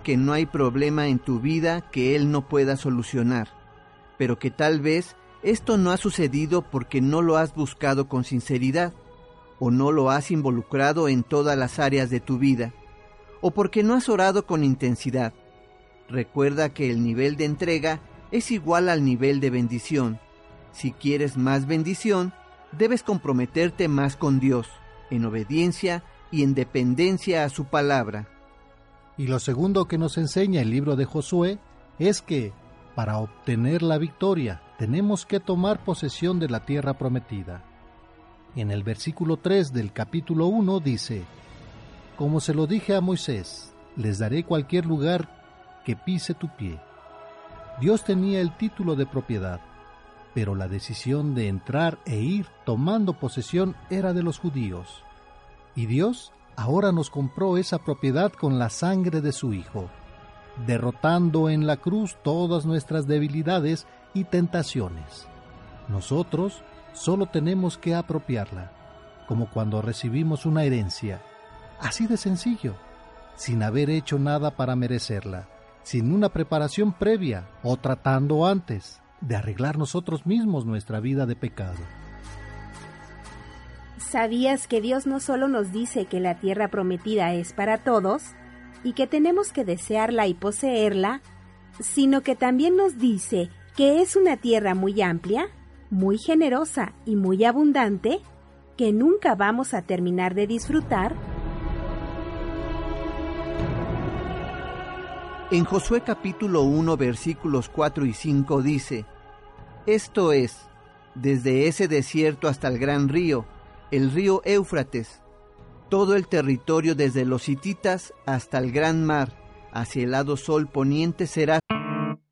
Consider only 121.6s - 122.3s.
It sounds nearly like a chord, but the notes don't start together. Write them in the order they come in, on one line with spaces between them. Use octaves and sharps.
A3 D3 D#3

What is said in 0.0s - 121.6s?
que no hay problema en tu vida que Él no pueda solucionar, pero que tal vez esto no ha sucedido porque no lo has buscado con sinceridad, o no lo has involucrado en todas las áreas de tu vida, o porque no has orado con intensidad. Recuerda que el nivel de entrega es igual al nivel de bendición. Si quieres más bendición, debes comprometerte más con Dios, en obediencia y en dependencia a su palabra. Y lo segundo que nos enseña el libro de Josué es que, para obtener la victoria, tenemos que tomar posesión de la tierra prometida. En el versículo 3 del capítulo 1 dice, Como se lo dije a Moisés, les daré cualquier lugar que pise tu pie. Dios tenía el título de propiedad, pero la decisión de entrar e ir tomando posesión era de los judíos. Y Dios ahora nos compró esa propiedad con la sangre de su Hijo, derrotando en la cruz todas nuestras debilidades y tentaciones. Nosotros solo tenemos que apropiarla, como cuando recibimos una herencia, así de sencillo, sin haber hecho nada para merecerla sin una preparación previa o tratando antes de arreglar nosotros mismos nuestra vida de pecado. ¿Sabías que Dios no solo nos dice que la tierra prometida es para todos y que tenemos que desearla y poseerla, sino que también nos dice que es una tierra muy amplia, muy generosa y muy abundante que nunca vamos a terminar de disfrutar En Josué capítulo 1 versículos 4 y 5 dice, Esto es, desde ese desierto hasta el gran río, el río Éufrates, todo el territorio desde los hititas hasta el gran mar, hacia el lado sol poniente será